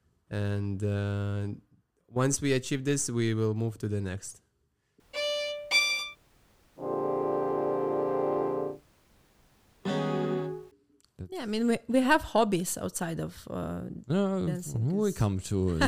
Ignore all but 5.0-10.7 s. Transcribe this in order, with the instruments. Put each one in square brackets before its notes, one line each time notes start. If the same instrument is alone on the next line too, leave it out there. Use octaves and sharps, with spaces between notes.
[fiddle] D5
D6
[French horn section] F2 A#2 D3 G4 G#4 C5
[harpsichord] F#2 D#3 C#4 [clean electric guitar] G3 G#3 B3 [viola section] F#4 G#4